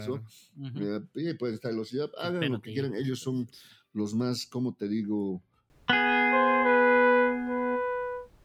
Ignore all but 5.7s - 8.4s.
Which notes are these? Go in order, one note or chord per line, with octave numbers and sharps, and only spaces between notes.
B3 G#4
C5
B4
B4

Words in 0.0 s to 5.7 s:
eso. Eh, y pueden estar en la ciudad, hagan lo que quieran. Ellos son los más, como te digo,